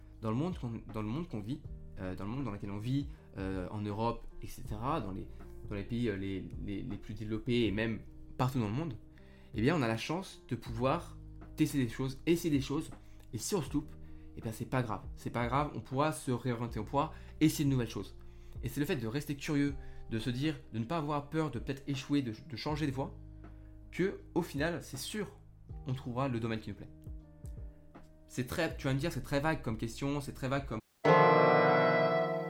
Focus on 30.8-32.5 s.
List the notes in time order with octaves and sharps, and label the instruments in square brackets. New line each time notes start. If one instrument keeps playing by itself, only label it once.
[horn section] B2 D3 [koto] D#3 F3 [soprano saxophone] E5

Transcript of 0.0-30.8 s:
dans le monde qu'on vit, euh, dans le monde dans lequel on vit, euh, en Europe, etc., dans les, dans pays euh, les, plus développés et même partout dans le monde, eh bien on a la chance de pouvoir tester des choses, essayer des choses, et si on se loupe, eh bien c'est pas grave. C'est pas grave, on pourra se réorienter, on pourra essayer de nouvelles choses. Et c'est le fait de rester curieux, de se dire, de ne pas avoir peur de peut-être échouer, de, changer de voie, que au final, c'est sûr, on trouvera le domaine qui nous plaît. C'est très, tu vas me dire, c'est très vague comme question, c'est très vague comme